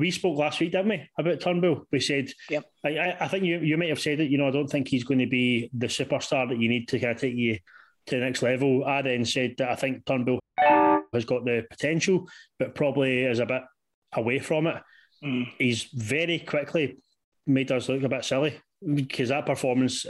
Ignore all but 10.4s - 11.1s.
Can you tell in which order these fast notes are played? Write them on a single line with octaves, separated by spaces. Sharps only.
F#5 D5 A5 D#4 G4